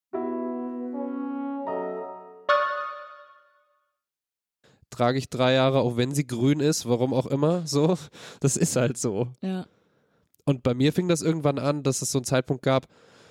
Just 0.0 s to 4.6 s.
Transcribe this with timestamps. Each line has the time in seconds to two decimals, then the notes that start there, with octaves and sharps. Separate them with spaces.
0.13 B3 E4 F#4
0.94 C#4
1.67 F#3 A4 D#5 E5 A#5
2.49 D5 C#6 D#6 F6 F#6 A6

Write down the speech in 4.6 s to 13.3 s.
trage ich drei Jahre, auch wenn sie grün ist, warum auch immer, so. Das ist halt so. Ja. Und bei mir fing das irgendwann an, dass es so einen Zeitpunkt gab,